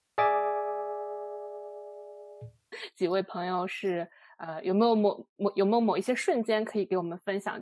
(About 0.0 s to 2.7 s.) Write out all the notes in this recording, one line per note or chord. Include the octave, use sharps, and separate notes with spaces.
G#4 D5 E5 G#5 D6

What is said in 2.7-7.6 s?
几位朋友是呃有没有某某有没有某一些瞬间可以给我们分享？